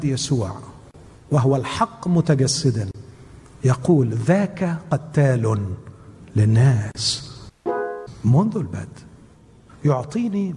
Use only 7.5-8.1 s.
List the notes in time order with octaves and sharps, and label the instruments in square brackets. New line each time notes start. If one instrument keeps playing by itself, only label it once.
[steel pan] F4 G#4 B4